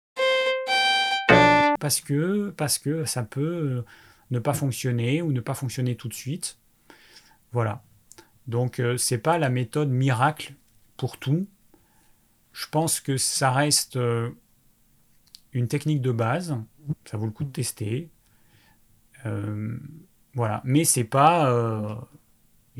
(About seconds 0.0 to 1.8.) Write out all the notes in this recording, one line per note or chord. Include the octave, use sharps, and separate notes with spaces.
C5
G5
B1 F3 D4 F#4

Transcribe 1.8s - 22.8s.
parce que, parce que ça peut euh, ne pas fonctionner ou ne pas fonctionner tout de suite. Voilà. Donc euh, c'est pas la méthode miracle pour tout. Je pense que ça reste une technique de base. Ça vaut le coup de tester. Euh, voilà. Mais c'est pas. Il